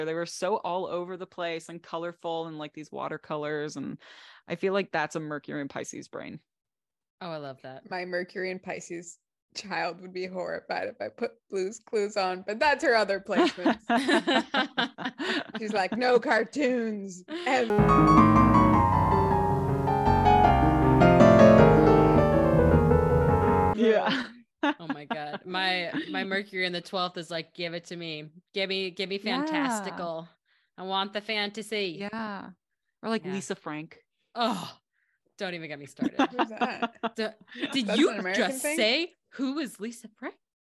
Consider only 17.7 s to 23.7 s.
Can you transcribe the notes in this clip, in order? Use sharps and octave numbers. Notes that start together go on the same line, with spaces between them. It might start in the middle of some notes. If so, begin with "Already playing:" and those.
Already playing: G#3
A1
C#6 D#6
D#3
C#6
A2 C6 D6
B1 C6 D6
F#3 B5 C#6
F#2 A#5 C6
G#1 A5 B5
C6
G3 A5 B5
F#2 G#5 A#5
C#3
C#3
G#3 G5 A5
F#1 G5 A5
G#3 F#5 G#5
C2 F5 G5
D#3
C3
F3 D#5 F5
A2 D5 E5
A3 C#5 D#5
G#1 G#4 A#4
D#3
G4 A4
D#3
D#2 D5
E3 C#5
C5
E1
B4
D#2 G#4 A#4
D#2 A4 B4
C#3 B4
A#4
F#2 A4
G#4 A#4
F#2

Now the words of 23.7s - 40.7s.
Yeah. oh my god my my mercury in the 12th is like give it to me give me give me Yeah. fantastical i want the fantasy yeah. Or like Yeah. Lisa Frank. oh don't even get me started Who's that? D- did That's you just thing? say who is lisa frank